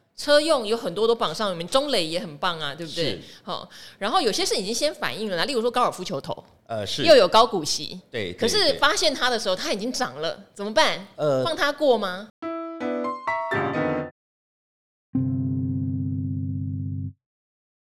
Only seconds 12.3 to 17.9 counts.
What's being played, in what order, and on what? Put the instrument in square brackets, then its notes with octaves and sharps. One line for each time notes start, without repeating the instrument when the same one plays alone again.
[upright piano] E4
B3 D4 E4
C6
E5 A#5 C#6 B6
A1 G2 A#2 C#3 G4 A6
F2 D3 D#3 B3 D#5
[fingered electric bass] G1 C3 C4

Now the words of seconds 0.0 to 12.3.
车用有很多都榜上，我们中磊也很棒啊，对不对？好是，然后有些是已经先反应了啦，例如说高尔夫球头。呃，是又有高股息，对，可是发现它的时候，它已经涨了，怎么办？呃，放它过吗？